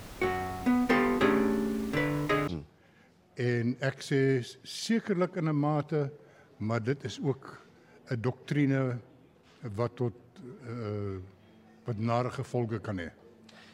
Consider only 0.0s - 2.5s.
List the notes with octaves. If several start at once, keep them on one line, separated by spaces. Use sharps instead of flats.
F#2 F#4
B3
B3 F4 G4 A4
A3 C#4 D4 G4 G#4
D3 B4
D3 G#4 D#5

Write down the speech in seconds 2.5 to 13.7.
Hmm. En ek sê sekerlik in 'n mate, maar dit is ook 'n doktrine wat tot uh wat nare gevolge kan hê.